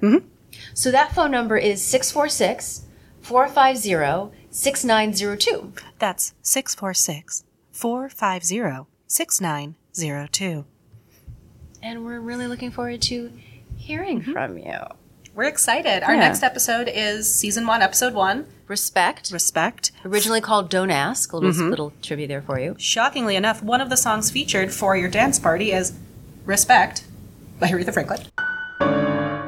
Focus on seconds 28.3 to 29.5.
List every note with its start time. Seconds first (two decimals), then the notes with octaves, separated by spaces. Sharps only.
28.38 F#6
28.80 G#1 D3 C#4 C#5 D5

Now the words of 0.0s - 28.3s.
Mm-hmm. So that phone number is 646 450 6902. That's 646 450 6902. And we're really looking forward to hearing from you. We're excited. Our Yeah. next episode is season one, episode one Respect. Respect. Originally called Don't Ask. A little, mm-hmm. little trivia there for you. Shockingly enough, one of the songs featured for your dance party is Respect by Aretha Franklin.